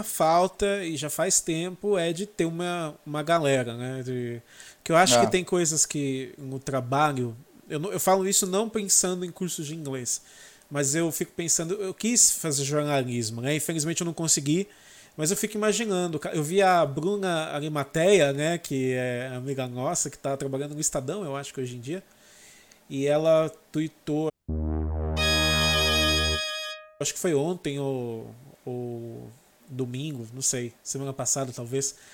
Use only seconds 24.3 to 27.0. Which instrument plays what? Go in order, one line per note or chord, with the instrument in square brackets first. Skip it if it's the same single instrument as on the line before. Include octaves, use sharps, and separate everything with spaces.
[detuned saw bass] D#2
[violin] D#5 G#6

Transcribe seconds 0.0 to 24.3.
falta, e já faz tempo, é de ter uma, uma galera, né? De, que eu acho ah. que tem coisas que no trabalho. Eu, eu falo isso não pensando em cursos de inglês, mas eu fico pensando. Eu quis fazer jornalismo, né? Infelizmente eu não consegui. Mas eu fico imaginando, eu vi a Bruna Arimateia, né, que é amiga nossa, que está trabalhando no Estadão, eu acho que hoje em dia. E ela tweetou,